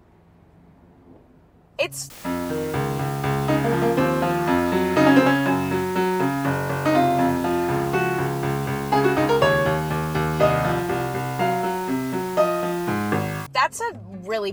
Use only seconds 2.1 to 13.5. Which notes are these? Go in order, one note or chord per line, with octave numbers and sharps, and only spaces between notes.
F2
D#3
C#2
C#2
C#2
C#3 D#4
A#3
F3
A#3
D#2 C4
F3
F2
F#3
C#3 D#4
C#4
C4
C#3 C#4
F#2
F#3
F#3
C#3
F#1
F#1
D#4
C3 F4
F2
F3
C#2
F3 F#4
C#2
C#2
C#2
C#3 G#4
F#4
C#2 D#4
A#4
D#2 C#5
D#2
D#2
D#2
C2 D#5
F3
C2
C2
F#3 F5
F#3
C3
F#3
F3 D#5
F3
G#2
G#1